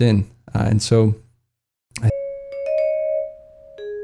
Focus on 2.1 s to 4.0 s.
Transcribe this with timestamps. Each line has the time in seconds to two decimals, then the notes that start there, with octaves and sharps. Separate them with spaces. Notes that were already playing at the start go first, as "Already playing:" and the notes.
Already playing: C#5
2.52 C#5
2.66 D#5
2.78 C#5
3.78 G#4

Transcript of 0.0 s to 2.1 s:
in, uh, and so I